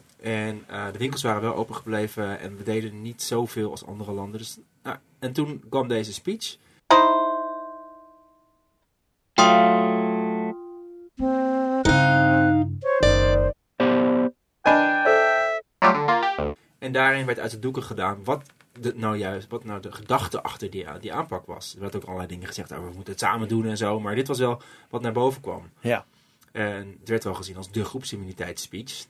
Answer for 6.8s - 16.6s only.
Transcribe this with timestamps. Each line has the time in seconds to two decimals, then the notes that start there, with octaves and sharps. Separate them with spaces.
6.90 D#4 E4 C5
9.38 F#3 A3 F4 G5 C6 D#6
11.19 A#3 C4
11.85 G2 C#3 C4 D#4 F5 F#6
12.83 C5 C#5
13.03 F#1 D#3 D5
13.80 B3 G4 C5 D5
14.66 D4 B4 D#5 G5 G#5 B5
15.05 A4 C5 D5 E5
15.82 F#3 G3 A3 F4 G4
15.94 D3
16.08 A#3 F4
16.23 G4
16.39 D2